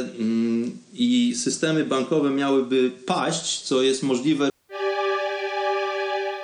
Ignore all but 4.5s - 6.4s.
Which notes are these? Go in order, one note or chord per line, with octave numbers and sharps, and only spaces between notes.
G4 D5 G#5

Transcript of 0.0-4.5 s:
mm, i systemy bankowe miałyby paść, co jest możliwe